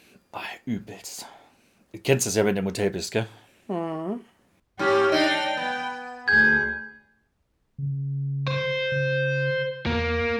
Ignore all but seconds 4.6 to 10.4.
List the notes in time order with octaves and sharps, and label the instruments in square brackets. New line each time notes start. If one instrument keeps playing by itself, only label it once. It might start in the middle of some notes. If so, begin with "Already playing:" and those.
[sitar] G#2 C#4 [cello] G4
[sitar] D4 D#4 [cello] G5
[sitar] B3
[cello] D2 G#4 [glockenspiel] G6 G#6
[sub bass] C#3
[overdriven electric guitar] C5
[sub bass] C#3
[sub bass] E2 [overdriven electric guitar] A#3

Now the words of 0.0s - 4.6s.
Ah, übelst. Du kennst das ja, wenn du im Hotel bist, gell?